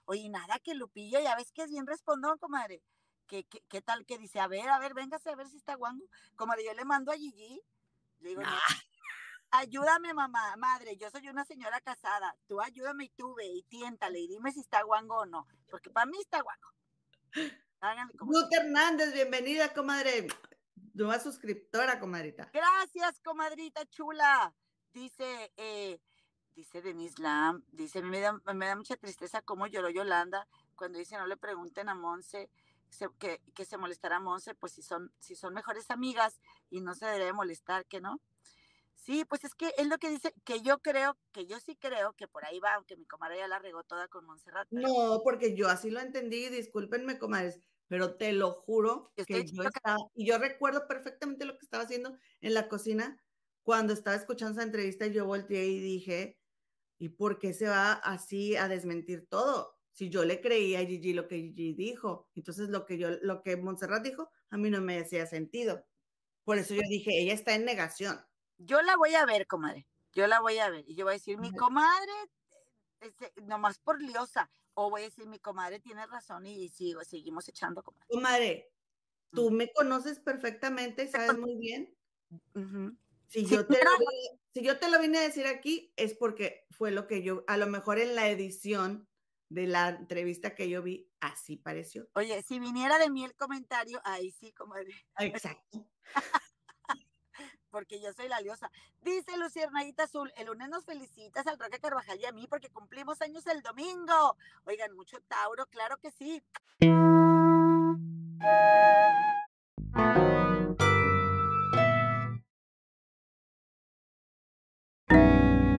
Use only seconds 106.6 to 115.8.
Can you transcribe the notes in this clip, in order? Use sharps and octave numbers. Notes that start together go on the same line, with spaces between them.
E3 E4
D#5 G#5
G#1
A#2 A3 B3
F#1 D#3 F3 F#3
G1 G2 A#4 B4 D6 E6
F#2
A#2 B3 E5
A#1 F#2 G3 B3 C#4 D#4 E5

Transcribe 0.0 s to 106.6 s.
Oye, nada que Lupillo, ya ves que es bien respondón, comadre. ¿Qué, qué, qué tal que dice? A ver, a ver, véngase a ver si está guango. Comadre, yo le mando a Gigi. Le digo, "No, ayúdame, mamá, madre, yo soy una señora casada. Tú ayúdame y tú ve y tiéntale y dime si está guango o no. Porque para mí está guango. Háganle como. Ruth Hernández, bienvenida, comadre. Nueva suscriptora, comadrita. Gracias, comadrita chula. Dice, eh, dice Denise Lam, dice, me da, me da mucha tristeza cómo lloró Yolanda cuando dice no le pregunten a Monse se- que, que se molestará a Monse, pues si son, si son mejores amigas y no se debe molestar, que no. Sí, pues es que es lo que dice, que yo creo, que yo sí creo que por ahí va, aunque mi comadre ya la regó toda con Montserrat. pero- No, porque yo así lo entendí, discúlpenme, comadres, pero te lo juro Yo que yo estaba, y yo recuerdo perfectamente lo que estaba haciendo en la cocina cuando estaba escuchando esa entrevista, yo volteé y dije, ¿y por qué se va así a desmentir todo? Si yo le creía a Gigi lo que Gigi dijo, entonces lo que yo, lo que Montserrat dijo, a mí no me hacía sentido. Por eso yo dije, ella está en negación. Yo la voy a ver, comadre. Yo la voy a ver. Y yo voy a decir, mi comadre, este, nomás por liosa. O voy a decir, mi comadre tiene razón y, sigo, seguimos echando, comadre. Comadre, tú me conoces perfectamente, sabes muy bien. Ujú. Si yo, te lo, vi- si yo te lo vine a decir aquí, es porque fue lo que yo, a lo mejor en la edición de la entrevista que yo vi, así pareció. Oye, si viniera de mí el comentario, ahí sí, comadre, Exacto. porque yo soy la liosa. Dice Luciernadita Azul, el lunes nos felicitas al Roque Carvajal y a mí porque cumplimos años el domingo. Oigan, mucho Tauro, claro que sí,